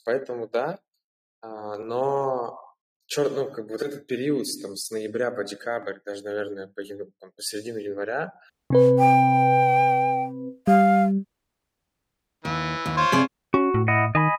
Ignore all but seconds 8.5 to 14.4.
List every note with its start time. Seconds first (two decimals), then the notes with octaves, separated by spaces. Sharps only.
8.70 C3 C4 B4
8.99 G5
10.67 G3 F5
12.45 D#2 E3
12.86 D#2
12.97 F4 C5 C#5
13.12 C3 G#4 D5
13.54 C#4 F#4
13.74 A2
13.88 E4 D#5 F#5
14.15 D#3 D#5 G#5 B5